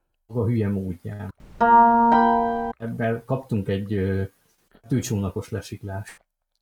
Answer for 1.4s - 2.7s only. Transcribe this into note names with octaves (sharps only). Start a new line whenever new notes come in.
A#3
G5 B5